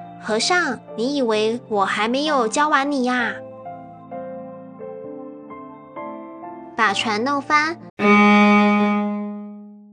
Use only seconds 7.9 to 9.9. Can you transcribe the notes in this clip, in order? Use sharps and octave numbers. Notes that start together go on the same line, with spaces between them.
G#3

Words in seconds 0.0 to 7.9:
：“和尚，你以为我还没有教完你呀？”把船弄翻。